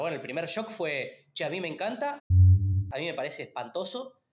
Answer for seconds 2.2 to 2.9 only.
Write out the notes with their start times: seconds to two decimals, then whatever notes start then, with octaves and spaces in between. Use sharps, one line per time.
2.30 F#2
2.53 G2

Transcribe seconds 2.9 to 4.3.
a mí me parece espantoso,